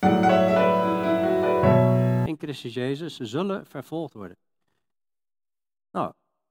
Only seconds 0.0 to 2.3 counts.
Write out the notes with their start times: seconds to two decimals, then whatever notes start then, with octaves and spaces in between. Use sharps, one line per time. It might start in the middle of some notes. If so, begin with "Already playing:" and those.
0.03 A2 F#3 D5 F#5
0.23 F#5
0.29 C#5 E5
0.48 E5
0.56 B4 D5
0.83 E4
1.03 E4
1.23 F#4
1.43 B4 D5
1.63 B2 F#3 C#5 E5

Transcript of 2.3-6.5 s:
in Christus Jezus, zullen vervolgd worden. Nou,